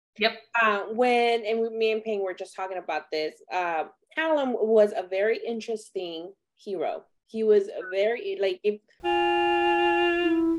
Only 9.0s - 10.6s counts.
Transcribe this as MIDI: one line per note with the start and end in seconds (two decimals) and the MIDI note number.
9.05 10.55 65
9.05 10.03 80
10.23 10.52 64